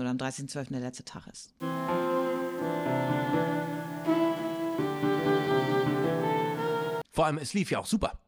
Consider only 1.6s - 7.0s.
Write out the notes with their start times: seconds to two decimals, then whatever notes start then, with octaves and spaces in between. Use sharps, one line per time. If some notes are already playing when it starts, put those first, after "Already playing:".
Already playing: E3 C4
1.88 F3
2.61 E3 D4
2.86 C3
3.10 D3
3.33 E3
4.06 E4
4.42 E4
4.78 D3 G4
5.03 D3
5.18 E3
5.26 D3
5.46 D3
5.51 C3
5.68 D3
5.86 D3
6.04 E3
6.23 A4
6.59 A#4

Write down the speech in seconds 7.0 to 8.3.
Vor allem, es lief ja auch super.